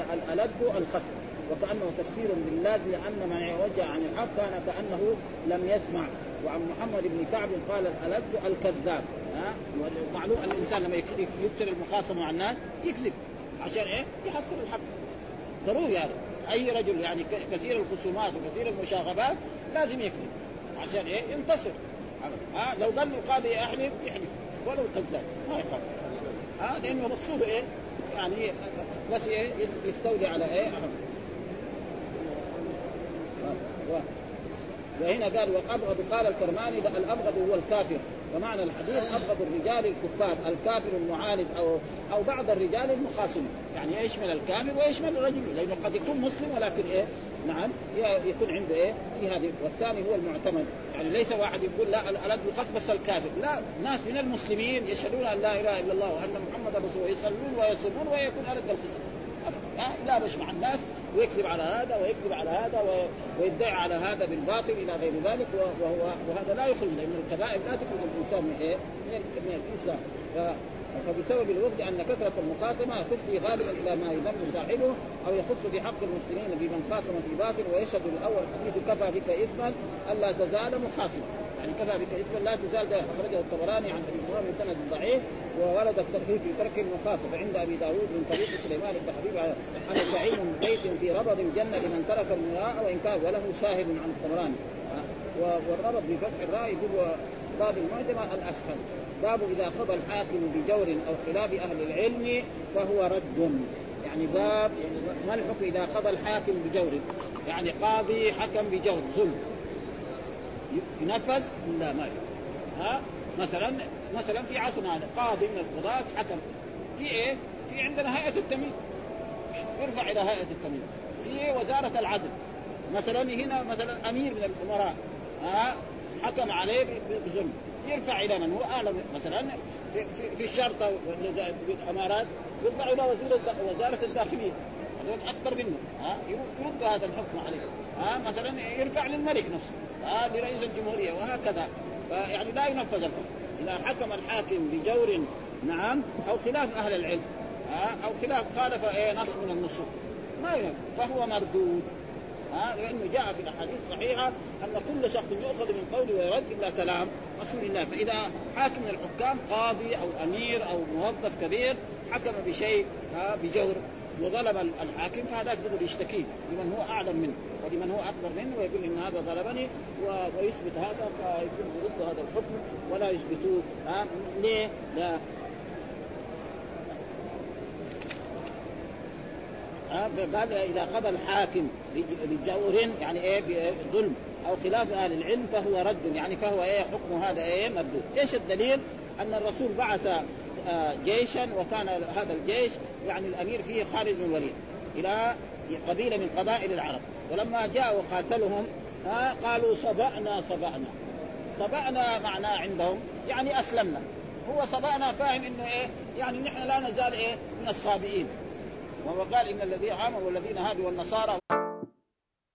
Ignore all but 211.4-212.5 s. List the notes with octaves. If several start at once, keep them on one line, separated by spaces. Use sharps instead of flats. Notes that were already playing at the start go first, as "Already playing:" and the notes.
F3 A3 D4 A4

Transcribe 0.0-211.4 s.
الألد الخصم وكأنه تفسير باللاد لأن من يوجه عن الحق كان كأنه لم يسمع. وعن محمد بن كعب قال الألد الكذاب. ها؟ ومعلوم الإنسان لما يكثر المخاصمة مع الناس يكذب. عشان إيه؟ يحصل الحق. ضروري هذا. أي رجل يعني كثير الخصومات وكثير المشاغبات لازم يكذب. عشان إيه؟ ينتصر. ها؟ لو قال القاضي احلف يحلف. ولو كذاب. ما يخاف ها؟ لأنه مقصوده إيه؟ يعني بس إيه؟ يستولي على إيه؟ وهنا قال والابغض قال الكرماني الأبغض هو الكافر. ومعنى الحديث أبغض الرجال الكفار الكافر المعاند أو أو بعض الرجال المخاصمين. يعني يشمل الكافر ويشمل الرجل؟ لأنه قد يكون مسلم ولكن إيه؟ نعم يكون عنده إيه؟ في هذه والثاني هو المعتمد. يعني ليس واحد يقول لا الالد الخاص بس الكافر. لا ناس من المسلمين يشهدون أن لا إله إلا الله وأن محمدا رسول الله يصلون ويصومون ويكون الد الخصم لا بش مع الناس ويكذب على هذا ويكذب على هذا ويدعي على هذا بالباطل إلى غير ذلك وهو وهذا لا يخرج لأن الكبائر لا تخرج الإنسان من إيه؟ من الإسلام فبسبب الوفد أن كثرة المخاصمة تفضي غالبا إلى ما يذم صاحبه أو يخص في حق المسلمين بمن خاصم في باطل ويشهد الأول حديث كفى بك اثما ألا تزال مخاصما يعني كفى بك اثما لا تزال أخرجه الطبراني عن أبي هريرة بسند ضعيف وورد الترهيب في ترك المخاصمه عند أبي داود من طريق سليمان بن حبيب عن سعيد بيت في ربض الجنة لمن ترك المراء وإن كان وله شاهد عن الطبراني. والربض بفتح الراء يقول باب المعجمة الأسفل. باب إذا قضى الحاكم بجور أو خلاف أهل العلم فهو رد. يعني باب ما الحكم إذا قضى الحاكم بجور؟ يعني قاضي حكم بجور ظلم. ينفذ لا ما ها؟ مثلا مثلا في عصرنا هذا قاضي من القضاة حكم. في إيه؟ في عندنا هيئة التمييز. يرفع إلى هيئة التمييز. في وزارة العدل. مثلا هنا مثلا أمير من الأمراء. ها؟ حكم عليه بظلم. يرفع إلى من هو أعلى مثلا في, في, في الشرطه الامارات يرفع إلى وزير وزارة الداخلية. هذول أكبر منه. ها؟ يرد هذا الحكم عليه. ها؟ مثلا يرفع للملك نفسه. ها لرئيس الجمهورية وهكذا. يعني لا ينفذ الحكم. إذا حكم الحاكم بجور نعم أو خلاف أهل العلم ها أو خلاف خالف إيه نص من النصوص. ما ينفذ. فهو مردود. ها لأنه جاء في الأحاديث الصحيحة أن كل شخص يؤخذ من قوله ويرد إلا كلام رسول الله. فإذا حاكم من الحكام قاضي أو أمير أو موظف كبير حكم بشيء بجور. وظلم الحاكم فهذاك يقول يشتكي لمن هو أعلم منه ولمن هو أكبر منه ويقول إن هذا ظلمني ويثبت هذا فيكون ضد هذا الحكم ولا يثبتوه. ها؟ ليه؟ لا. فقال إذا قضى الحاكم بجور يعني إيه؟ بظلم أو خلاف أهل العلم فهو رد يعني فهو إيه؟ حكم هذا إيه؟ مردود، إيش الدليل؟ أن الرسول بعث آه، جيشا وكان هذا الجيش يعني الأمير فيه خالد بن الوليد إلى قبيلة من قبائل العرب. ولما جاء وقاتلهم قالوا صبأنا صبأنا. صبأنا معناه عندهم يعني أسلمنا. هو صبأنا فاهم إنه إيه يعني نحن لا نزال إيه من الصابئين. وهو قال إن الذين آمنوا والذين هادوا والنصارى